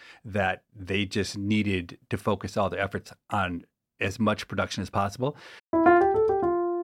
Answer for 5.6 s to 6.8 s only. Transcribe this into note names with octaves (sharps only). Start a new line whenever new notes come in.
E4
F4
G4
A4
G4
F4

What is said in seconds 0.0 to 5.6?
that they just needed to focus all their efforts on as much production as possible.